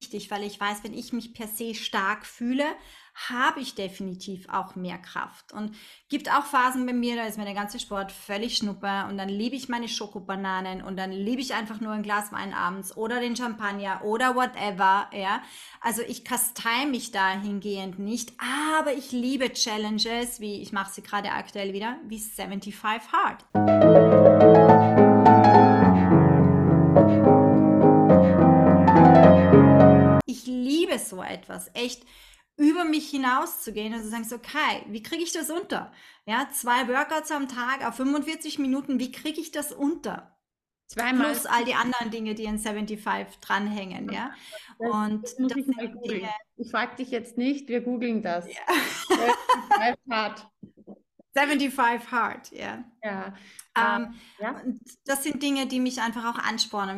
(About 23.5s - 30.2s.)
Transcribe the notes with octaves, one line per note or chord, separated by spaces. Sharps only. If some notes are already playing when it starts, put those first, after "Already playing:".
G#2 F#5
E5
E3 A3 D#5
C#5 E5
G#2 C5 D#5
C#5 E5
E3 A3 D#5 F#5
E5 G#5
A2 F#5 A5
G#3 C4
A2 F#5 A5
G#5
G#3 C4 F#5 A5
F#2
C#3 E3
F#2
C#3 E3
G#2 C#5 E5
D#3 G#3 C4
G#2
D#3 G#3 C4
F#2 C5 D#5
E3 C4
F#2
A5
E3 C4 G#5
F#5
E5
F#2 C5 D#5
C#3 G#3 C#4
F#2 D#5 F#5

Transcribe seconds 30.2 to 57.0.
Ich liebe so etwas, echt über mich hinauszugehen und zu sagen, so, okay, wie kriege ich das unter? Ja, zwei Workouts am Tag auf 45 Minuten, wie kriege ich das unter? Zweimal. Plus all die anderen Dinge, die in 75 dranhängen, ja. Das und das muss ich. Ich frage dich jetzt nicht, wir googeln das. Ja. 75 Hard, ja. Ja. Ähm, ja. Das sind Dinge, die mich einfach auch anspornen.